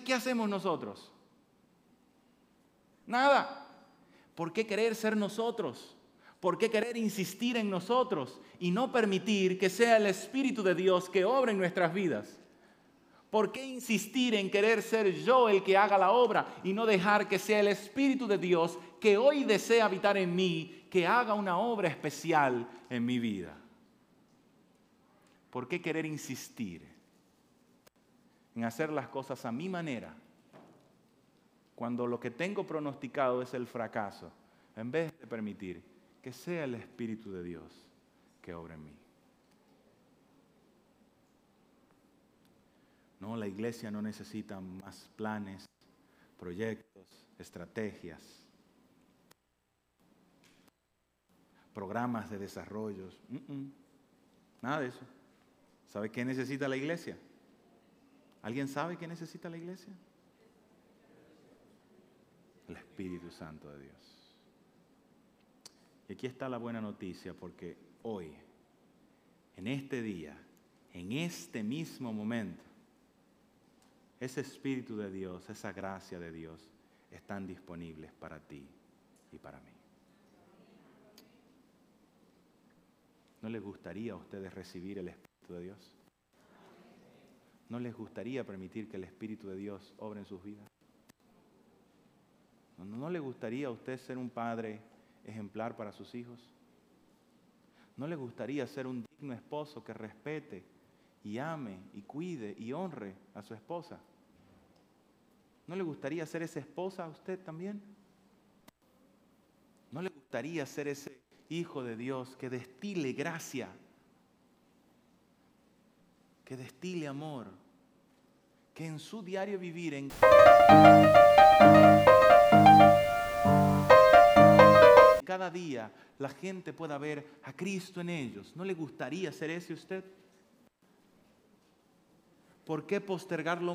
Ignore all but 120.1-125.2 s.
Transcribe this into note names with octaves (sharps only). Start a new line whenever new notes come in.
C5 D#5
D5
D#5
D5 F5
F5
G#2 D#3 D#5 G5
D5 F5
D#5
D5 F5
D#5 G5
D#5
G#2 D#3 D5 F5
D#5
D5 F5
C5 D#5
D#5
D5 F5
G#2 D#3 F5
G5
D5 F5
G2 D3
C5 D#5
D5 F5
G#2 D#3 D5 F5
C5 D#5
D#5
B4 D5
C5 D#5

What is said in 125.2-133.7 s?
cada día, la gente pueda ver a Cristo en ellos? ¿No le gustaría ser ese usted? ¿Por qué postergarlo